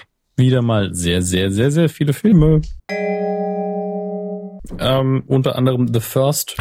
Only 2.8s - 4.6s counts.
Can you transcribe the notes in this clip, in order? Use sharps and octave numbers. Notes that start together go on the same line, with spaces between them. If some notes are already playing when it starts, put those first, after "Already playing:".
F#3 G3 G#4 D5 D#5 G5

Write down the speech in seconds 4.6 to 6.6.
Ähm, unter anderem The First.